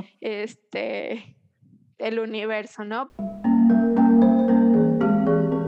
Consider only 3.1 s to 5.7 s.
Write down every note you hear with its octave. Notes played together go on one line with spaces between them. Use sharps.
G3
A#3 C#4
G3 A#4
A#3 C#4 A#4
G3 C5
C5
A#3 C#4 A#4
E3 G#4
G#3 C4 G4
E3 G#4
C4 A#4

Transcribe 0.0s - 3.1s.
este, el universo, ¿no?